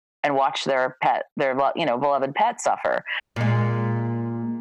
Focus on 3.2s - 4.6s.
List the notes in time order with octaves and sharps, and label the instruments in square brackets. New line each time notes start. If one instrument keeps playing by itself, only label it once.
[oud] A#2 G#3